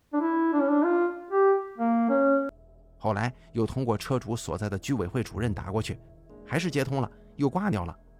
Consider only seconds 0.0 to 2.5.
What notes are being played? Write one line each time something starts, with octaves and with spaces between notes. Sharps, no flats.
D4
E4
D4
C#4
D4
F4
G4
A#3
C#4